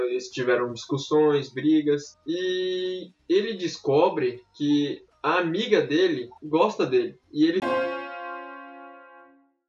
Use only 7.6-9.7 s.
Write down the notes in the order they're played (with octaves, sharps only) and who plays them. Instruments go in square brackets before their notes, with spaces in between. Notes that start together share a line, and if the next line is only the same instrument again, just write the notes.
[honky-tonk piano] C#4 F4 C5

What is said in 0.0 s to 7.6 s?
eles tiveram discussões, brigas, e ele descobre que a amiga dele gosta dele e ele